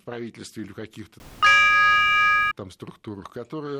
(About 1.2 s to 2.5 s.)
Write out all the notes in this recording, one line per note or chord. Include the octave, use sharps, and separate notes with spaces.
D#6 G#6 D7